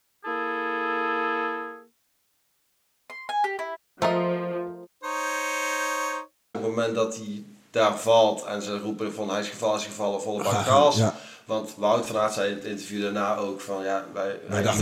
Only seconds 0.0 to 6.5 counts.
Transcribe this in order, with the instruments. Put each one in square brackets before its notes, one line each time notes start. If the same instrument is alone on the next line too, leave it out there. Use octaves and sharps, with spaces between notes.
[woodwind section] A#3 E4 G#4 A4
[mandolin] C6
G#5
G4
E4
[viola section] F3 [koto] A3 [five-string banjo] F4 A#4 D#5 [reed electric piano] C5
[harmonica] D#4 C5 C#5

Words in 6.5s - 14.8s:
op het moment dat hij daar valt en ze roepen van hij is gevallen, hij is gevallen, volle bak Ga- gas. ja. Want Wout van Aert zei in het interview daarna ook van ja, wij, wij dachten